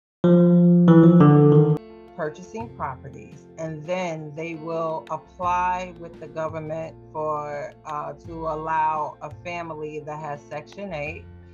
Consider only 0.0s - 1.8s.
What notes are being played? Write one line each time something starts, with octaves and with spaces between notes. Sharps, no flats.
F3
E3
F3
D3
D#3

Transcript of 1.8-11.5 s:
purchasing properties and then they will apply with the government for uh, to allow a family that has section 8